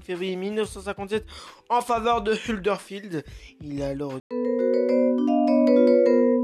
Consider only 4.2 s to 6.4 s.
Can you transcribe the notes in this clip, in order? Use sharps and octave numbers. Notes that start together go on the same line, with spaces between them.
B3 A4 B4
A#4 C5
F#4 A#4 C5
B4 C#5
B3 C5 D5
D4
D#5 F5
B3 C#5 D#5
B4 C#5
F4
B4 C#5
B3 A#4 C5